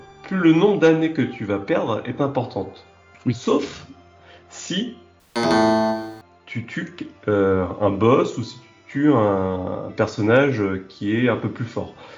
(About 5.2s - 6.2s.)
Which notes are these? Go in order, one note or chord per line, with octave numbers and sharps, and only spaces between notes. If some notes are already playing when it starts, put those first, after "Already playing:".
A#2
E2
A2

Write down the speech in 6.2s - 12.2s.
tu tues euh, un boss ou si tu un, un personnage euh, qui est un peu plus fort,